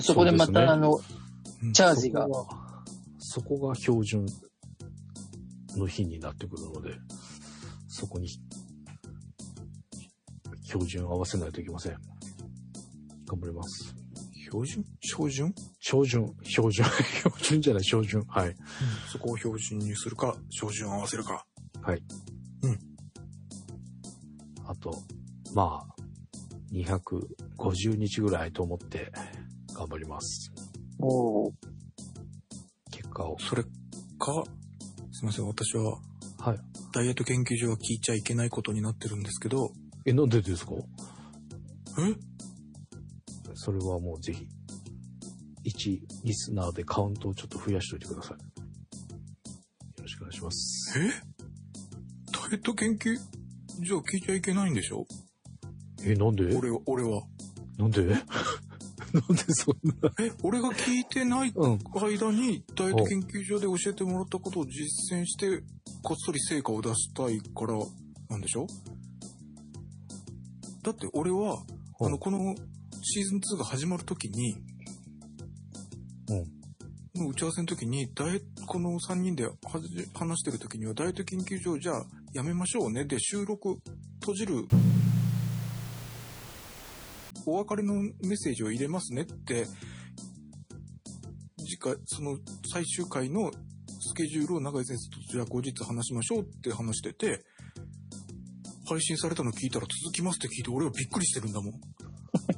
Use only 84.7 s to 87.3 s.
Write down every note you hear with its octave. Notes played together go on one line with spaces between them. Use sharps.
A#2 D3 F3 F#3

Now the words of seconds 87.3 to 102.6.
お別れのメッセージを入れますねって、次回、その最終回のスケジュールを永井先生とじゃあ後日話しましょうって話してて、配信されたの聞いたら続きますって聞いて俺はびっくりしてるんだもん。